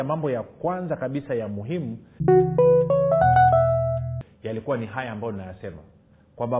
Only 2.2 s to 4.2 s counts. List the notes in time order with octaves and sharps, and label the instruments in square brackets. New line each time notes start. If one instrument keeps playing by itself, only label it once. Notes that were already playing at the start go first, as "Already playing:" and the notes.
Already playing: [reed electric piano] C#2 C#3 E3
F#4
B4
C#5
E5
E2 B2 F#5
F#5
E5